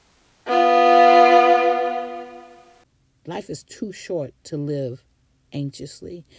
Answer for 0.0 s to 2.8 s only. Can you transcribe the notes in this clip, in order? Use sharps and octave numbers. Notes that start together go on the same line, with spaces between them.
B3 F4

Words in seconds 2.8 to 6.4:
Life is too short to live anxiously.